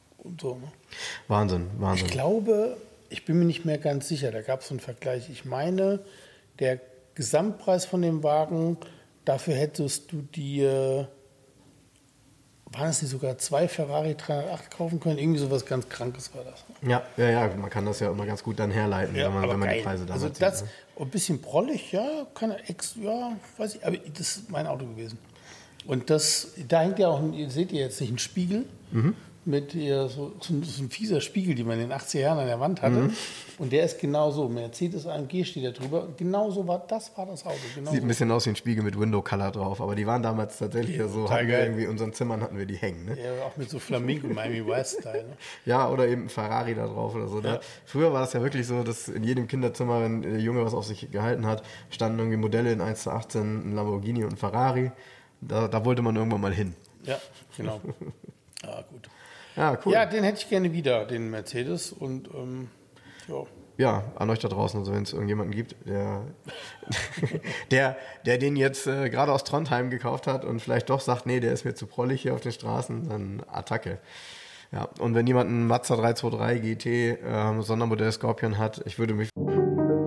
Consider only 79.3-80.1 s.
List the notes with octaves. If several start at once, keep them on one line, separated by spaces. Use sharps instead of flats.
G1 F#2 D3
G4
F#4
D#4
A#4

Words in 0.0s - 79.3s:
und so. Ne? Wahnsinn, Ich Wahnsinn. glaube, ich bin mir nicht mehr ganz sicher, da gab es einen Vergleich. Ich meine, der Gesamtpreis von dem Wagen, dafür hättest du dir, waren es nicht sogar zwei Ferrari 308 kaufen können? Irgendwie sowas ganz Krankes war das. Ja, ja, ja, man kann das ja immer ganz gut dann herleiten, wenn man, wenn man die Preise damals Also das, sieht, ne? ein bisschen prollig, ja, kann er ex, ja, weiß ich, aber das ist mein Auto gewesen. Und das, da hängt ja auch, seht ihr jetzt nicht, ein Spiegel Mhm. Mit hier so, so, ein- so ein fieser Spiegel, den man in den 80er Jahren an der Wand hatte. Mhm. Und der ist genau so. Mercedes AMG steht da drüber. Genau so war, das war das Auto. Genau Sieht ein so. bisschen aus wie ein Spiegel mit Window Color drauf, aber die waren damals tatsächlich ja, so, hatten irgendwie in unseren Zimmern hatten wir die hängen. Ne? Ja, auch mit so Flamingo Miami West Style. Ne? Ja, oder eben ein Ferrari da drauf oder so. Ne? Ja. Früher war das ja wirklich so, dass in jedem Kinderzimmer, wenn der Junge was auf sich gehalten hat, standen irgendwie Modelle in 1 zu 18, ein Lamborghini und ein Ferrari. Da, da wollte man irgendwann mal hin. Ja, genau. Ah, gut. Ja, cool. Ja, den hätte ich gerne wieder, den Mercedes. Und ähm, ja. Ja, an euch da draußen, also wenn es irgendjemanden gibt, der, der, der den jetzt äh, gerade aus Trondheim gekauft hat und vielleicht doch sagt, nee, der ist mir zu prollig hier auf den Straßen, dann Attacke. Ja, und wenn jemand einen Mazda 323 GT ähm, Sondermodell Scorpion hat, ich würde mich